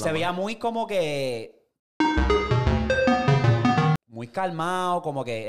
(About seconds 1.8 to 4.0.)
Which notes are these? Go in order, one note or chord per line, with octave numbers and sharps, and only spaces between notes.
D#4
C2
G#4
B2
D2
C5
B3
C#3
A#2
B3
D#3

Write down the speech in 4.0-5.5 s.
Muy calmado, como que.